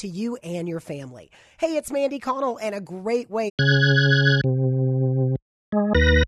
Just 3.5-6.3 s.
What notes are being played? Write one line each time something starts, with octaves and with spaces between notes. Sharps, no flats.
C#3 F#6 G#6
C3
G#3
D#2 B4 A#6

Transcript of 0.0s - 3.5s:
to you and your family. Hey, it's Mandy Connell, and a great way